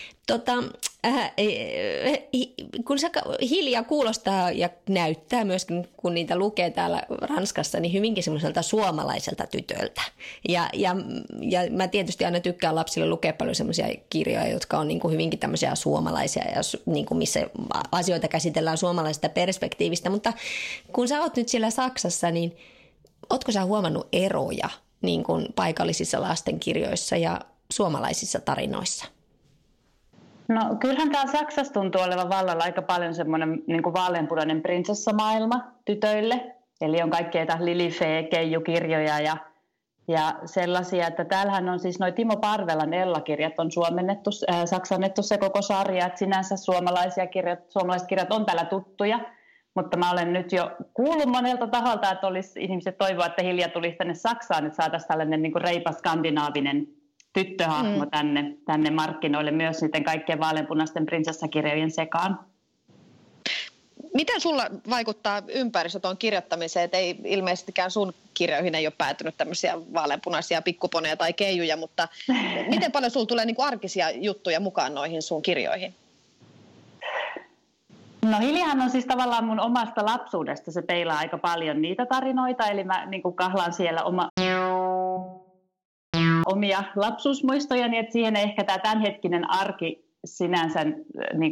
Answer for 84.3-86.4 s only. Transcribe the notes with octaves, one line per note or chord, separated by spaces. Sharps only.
F#3
E3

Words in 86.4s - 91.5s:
omia lapsuusmuistoja, niin että siihen ehkä tämä tämänhetkinen arki sinänsä äh, niin